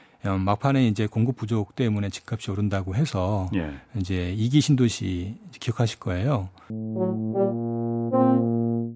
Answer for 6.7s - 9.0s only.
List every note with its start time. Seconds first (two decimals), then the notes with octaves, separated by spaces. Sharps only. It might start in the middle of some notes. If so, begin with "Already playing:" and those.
Already playing: A2
6.96 F#3
7.34 A#2 G3
8.11 A#2 C4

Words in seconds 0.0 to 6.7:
음, 막판에 이제 공급 부족 때문에 집값이 오른다고 해서 예. 이제 이기 신도시 기억하실 거예요.